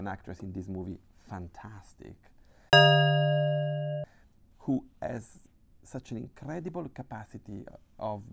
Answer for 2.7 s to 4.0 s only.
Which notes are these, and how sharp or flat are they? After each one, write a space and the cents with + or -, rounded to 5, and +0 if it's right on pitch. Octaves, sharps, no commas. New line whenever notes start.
D3 +5 D5 +40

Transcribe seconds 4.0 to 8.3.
who has such an incredible capacity of